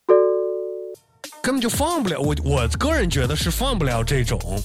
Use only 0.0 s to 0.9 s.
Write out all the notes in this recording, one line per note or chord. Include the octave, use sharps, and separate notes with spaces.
F#4 A4 D5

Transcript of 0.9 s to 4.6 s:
根本就放不了。我我个人觉得是放不了这种。